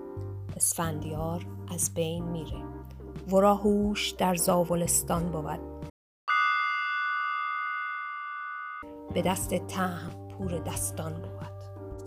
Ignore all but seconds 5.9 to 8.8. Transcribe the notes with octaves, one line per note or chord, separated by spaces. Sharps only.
D6 D#6 F#6 C7